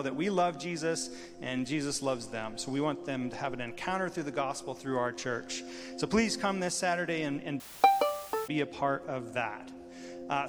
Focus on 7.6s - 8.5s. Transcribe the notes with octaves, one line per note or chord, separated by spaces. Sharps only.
G5
D5
A4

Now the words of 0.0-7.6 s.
that we love Jesus and Jesus loves them. So we want them to have an encounter through the gospel through our church. So please come this Saturday and, and